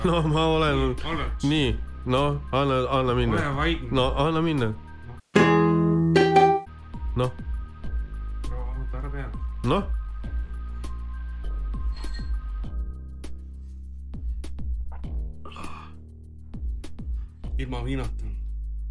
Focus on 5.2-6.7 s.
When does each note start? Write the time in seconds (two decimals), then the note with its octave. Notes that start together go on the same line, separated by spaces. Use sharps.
5.36 E2 E3 G#3 G#4
6.16 G4 G5
6.36 G4 G5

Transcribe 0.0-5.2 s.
no ma olen, ole, nii, noh, anna, anna minna ole. vait. no anna minna.